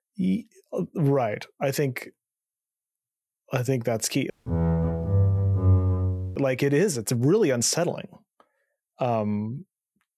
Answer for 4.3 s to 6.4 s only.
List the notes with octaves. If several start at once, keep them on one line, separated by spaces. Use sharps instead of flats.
E2
G2
F#2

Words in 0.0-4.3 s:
Right. I think I think that's key.